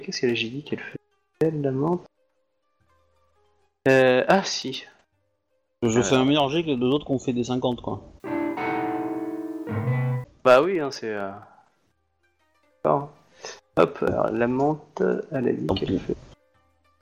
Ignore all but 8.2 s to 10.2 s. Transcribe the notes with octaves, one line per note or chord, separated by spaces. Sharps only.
D4 E4 G4
D#4 E4 G4 A4 F#5 A#5
G#2 A3 A#4
C3 B4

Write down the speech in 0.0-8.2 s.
Qu'est-ce qu'elle a j'ai dit qu'elle fait Elle, la menthe Euh, Ah, si. Je fais un meilleur jet que les deux autres qui ont fait des 50, quoi.